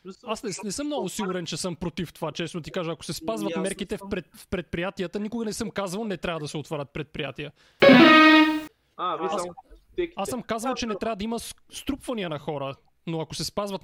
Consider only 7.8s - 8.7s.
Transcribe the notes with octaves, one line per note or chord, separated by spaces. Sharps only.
C#5
C4
B3
E4
D#4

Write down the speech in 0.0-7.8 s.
Аз не, не съм много сигурен, че съм против това, честно ти кажа. Ако се спазват Ясно мерките в, пред, в предприятията, никога не съм казвал, не трябва да се отварят предприятия.